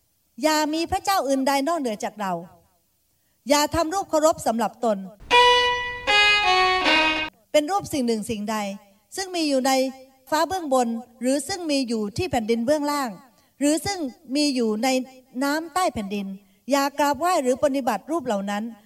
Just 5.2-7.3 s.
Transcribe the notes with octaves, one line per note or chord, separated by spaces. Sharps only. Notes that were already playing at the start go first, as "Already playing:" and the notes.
B4
G#4
F#4
D#4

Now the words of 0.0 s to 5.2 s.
อย่ามีพระเจ้าอื่นใดนอกเหนือจากเราอย่าทำรูปเคารพสำหรับตน